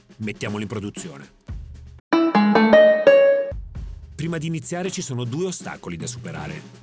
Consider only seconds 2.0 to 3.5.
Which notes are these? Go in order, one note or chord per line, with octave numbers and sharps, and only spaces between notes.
E4
G#3
A3
D#5
C#5